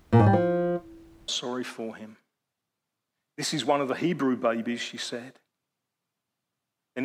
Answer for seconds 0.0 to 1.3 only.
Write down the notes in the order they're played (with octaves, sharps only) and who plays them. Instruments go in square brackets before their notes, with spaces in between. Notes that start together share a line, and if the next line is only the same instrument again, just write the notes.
[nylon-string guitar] A#2
G#2
G3
F3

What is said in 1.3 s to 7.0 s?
sorry for him. This is one of the Hebrew babies, she said. Then